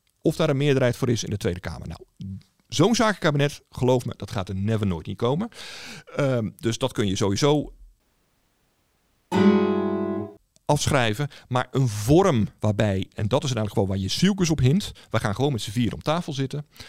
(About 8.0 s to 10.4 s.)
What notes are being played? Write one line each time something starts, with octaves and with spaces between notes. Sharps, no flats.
G2 G#3 E4 F#4 G#4 A5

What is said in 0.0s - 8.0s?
of daar een meerderheid voor is in de Tweede Kamer. Nou, zo'n zakenkabinet, geloof me, dat gaat er never nooit niet komen. Ehm, dus dat kun je sowieso